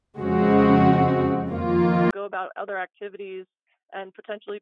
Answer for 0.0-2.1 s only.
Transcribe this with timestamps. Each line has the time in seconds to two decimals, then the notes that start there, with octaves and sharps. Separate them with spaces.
0.18 F2 C#3 G#3 C4 F#4
1.50 F2 D#3 A#3 F4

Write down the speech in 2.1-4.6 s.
go about other activities, and potentially